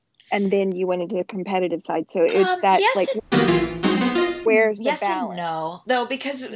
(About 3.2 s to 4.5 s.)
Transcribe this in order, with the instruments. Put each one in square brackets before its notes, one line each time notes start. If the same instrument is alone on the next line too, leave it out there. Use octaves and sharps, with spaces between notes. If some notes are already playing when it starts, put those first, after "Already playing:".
[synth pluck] D#3 F#3 A#3 B3 G4
A#1 E3 E4 F4 F6 B6
F#3 G#3 C4 D#4
B3 C4
F4 D#5